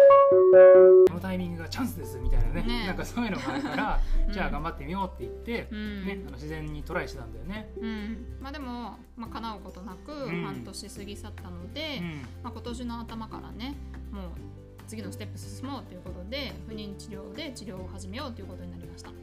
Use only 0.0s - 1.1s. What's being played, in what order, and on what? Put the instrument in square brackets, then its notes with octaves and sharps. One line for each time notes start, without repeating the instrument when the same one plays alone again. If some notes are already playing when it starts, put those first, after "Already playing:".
Already playing: [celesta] C#5
C#6
F#4
C#5
F#4